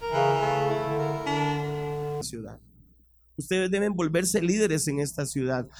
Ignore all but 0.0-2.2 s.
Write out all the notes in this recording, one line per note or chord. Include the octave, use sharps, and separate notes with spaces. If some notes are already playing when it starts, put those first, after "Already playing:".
Already playing: A#4
C#3 E3
C#3 A3
E4
D3
A#4
D3 D4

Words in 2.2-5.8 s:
ciudad. Ustedes deben volverse líderes en esta ciudad.